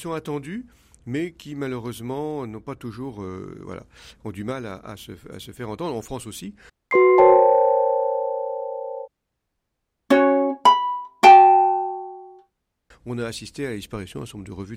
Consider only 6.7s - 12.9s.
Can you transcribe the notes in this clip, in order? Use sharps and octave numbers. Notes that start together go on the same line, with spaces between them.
F#4 B4 C6 C7
A#4 C5 C#5 G5 A5
C#4 F#4 C#5
B5
F#4 G5 A5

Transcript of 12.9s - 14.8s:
on a assisté à la disparition d'un certain nombre de revues